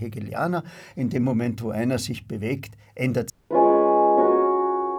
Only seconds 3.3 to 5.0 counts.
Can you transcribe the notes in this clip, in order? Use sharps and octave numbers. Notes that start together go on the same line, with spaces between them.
G#3 C#4 F4 B4
C#4 F#4 A#4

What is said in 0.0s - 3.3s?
Hegelianer, in dem Moment, wo einer sich bewegt, ändert